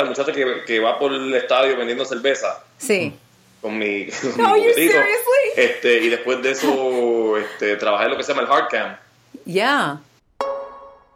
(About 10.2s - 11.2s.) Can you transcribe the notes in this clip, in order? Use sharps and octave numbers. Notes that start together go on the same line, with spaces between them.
C#5